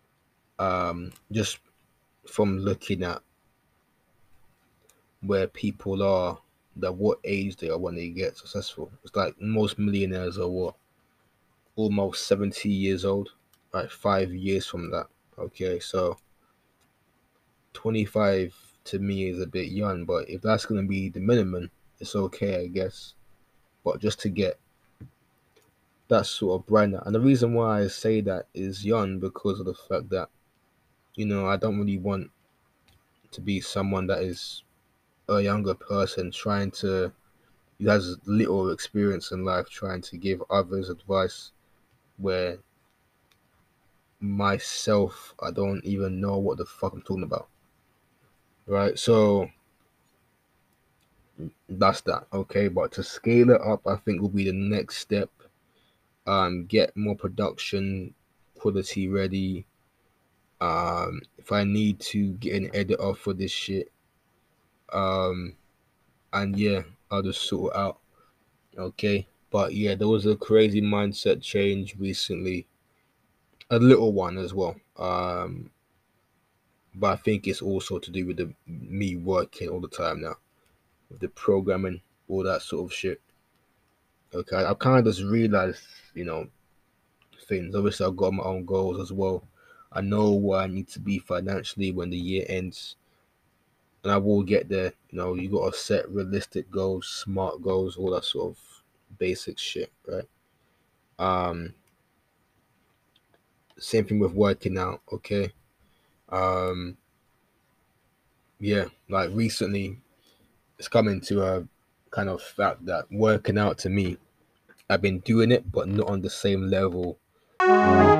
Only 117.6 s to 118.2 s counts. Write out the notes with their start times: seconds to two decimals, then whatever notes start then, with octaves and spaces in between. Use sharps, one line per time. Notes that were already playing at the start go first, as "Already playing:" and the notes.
Already playing: F#4
117.69 G#3
117.83 F#2
117.98 D#3 G#4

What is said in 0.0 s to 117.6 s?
Um, just from looking at where people are that what age they are when they get successful. It's like most millionaires are what almost 70 years old, like five years from that. Okay, so 25 to me is a bit young, but if that's gonna be the minimum, it's okay, I guess. But just to get that sort of brand, and the reason why I say that is young because of the fact that you know I don't really want to be someone that is a younger person trying to who has little experience in life trying to give others advice where myself I don't even know what the fuck I'm talking about. Right? So that's that. Okay, but to scale it up I think will be the next step. Um get more production quality ready. Um if I need to get an editor for this shit, um, and yeah, I'll just sort it out. Okay, But yeah, there was a crazy mindset change recently. A little one as well. Um, but I think it's also to do with the me working all the time now, with the programming, all that sort of shit. Okay, I, kind of just realized, you know, things. Obviously, I've got my own goals as well. I know where I need to be financially when the year ends, and I will get there. You know, you got to set realistic goals, smart goals, all that sort of basic shit, right? Um, same thing with working out. Okay, um, yeah, like recently, it's coming to a kind of fact that working out to me, I've been doing it, but not on the same level